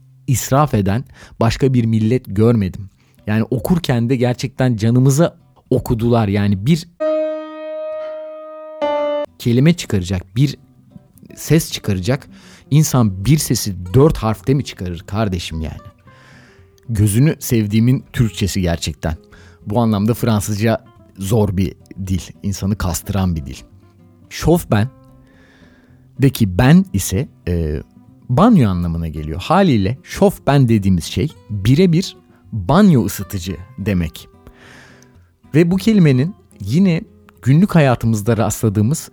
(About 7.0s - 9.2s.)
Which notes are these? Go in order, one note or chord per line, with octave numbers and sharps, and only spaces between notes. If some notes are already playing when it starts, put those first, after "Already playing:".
Already playing: D#4
D4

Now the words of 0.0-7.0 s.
israf eden başka bir millet görmedim. Yani okurken de gerçekten canımıza okudular. Yani bir